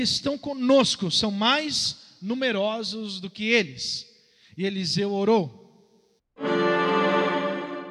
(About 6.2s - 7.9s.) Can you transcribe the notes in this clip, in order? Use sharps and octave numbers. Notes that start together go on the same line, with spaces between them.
D3 F3 G3 C#4 D4 D5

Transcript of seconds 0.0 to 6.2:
estão conosco são mais numerosos do que eles. E Eliseu orou: